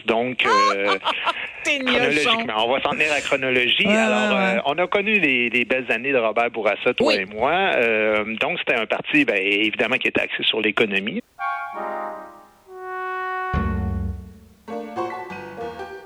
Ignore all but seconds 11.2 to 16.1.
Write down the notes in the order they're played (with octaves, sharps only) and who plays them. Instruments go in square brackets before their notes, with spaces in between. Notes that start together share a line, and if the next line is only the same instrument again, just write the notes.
[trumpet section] F5 G5 G#5 C#6
G3 G#3 C4 D#4 F4 A#5
[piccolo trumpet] F#4
[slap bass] C#2 F#2 A3
[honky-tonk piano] A3 A#3 D4
A#2 F#4 C5 C#6
F#4 A5 B6
G1 D#7
E2 A#3
G4